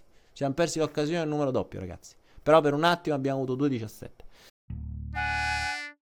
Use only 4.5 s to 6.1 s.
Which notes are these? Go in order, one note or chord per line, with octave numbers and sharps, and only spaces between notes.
D1
D4 F#5 G#5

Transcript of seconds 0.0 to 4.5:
Ci siamo persi l'occasione del numero doppio, ragazzi. Però per un attimo abbiamo avuto 2,17.